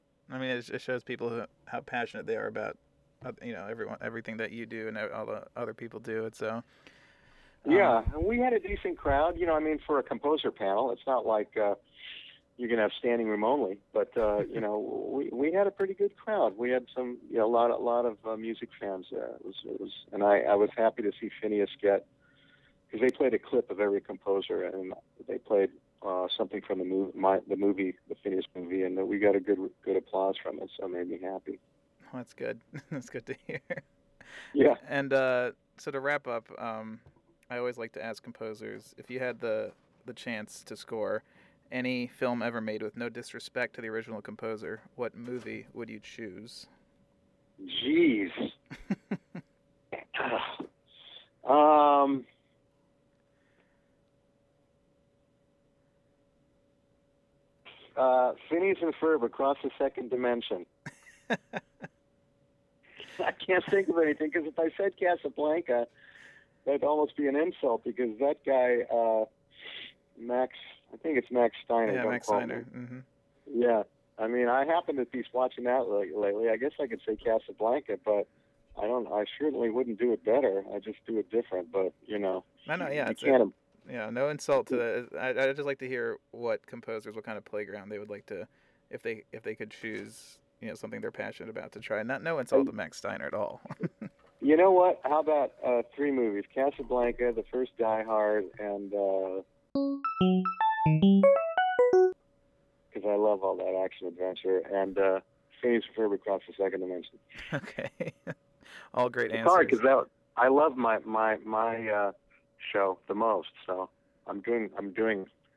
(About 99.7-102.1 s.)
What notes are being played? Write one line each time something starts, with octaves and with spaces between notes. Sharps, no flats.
C#4
E6
F#3
E6
A5
D#3
G3
C#5
E5
F#5
B4
F#4